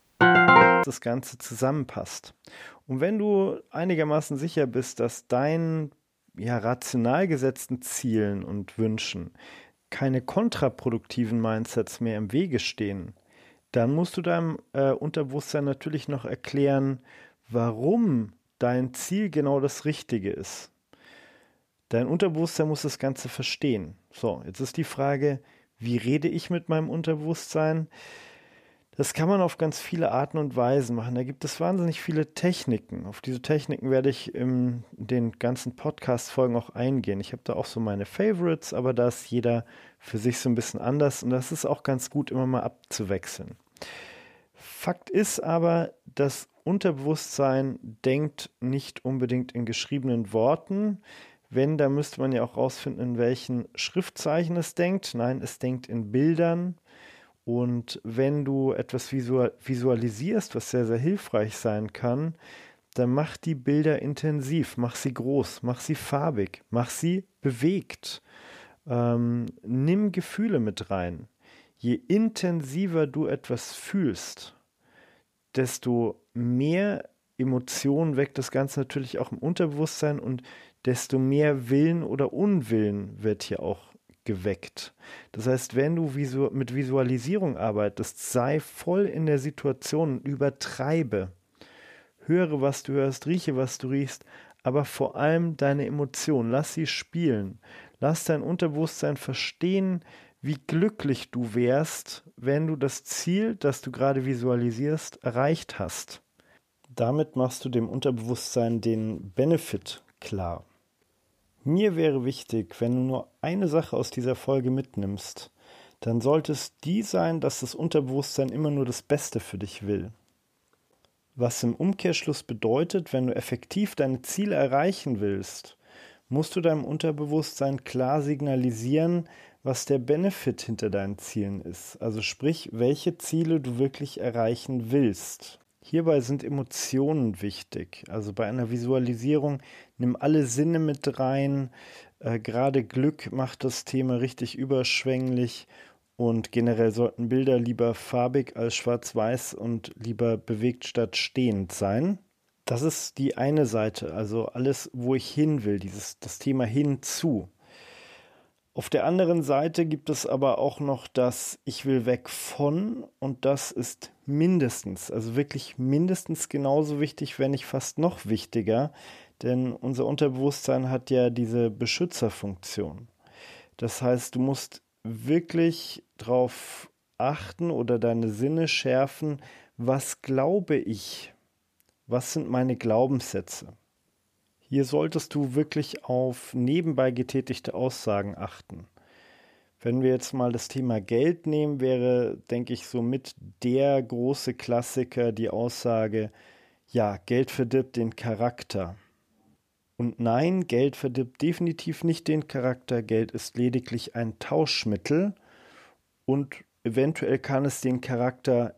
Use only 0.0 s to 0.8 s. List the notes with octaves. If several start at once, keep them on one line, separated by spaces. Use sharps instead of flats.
F3 F#5
F5
C4 F5
A#4
C5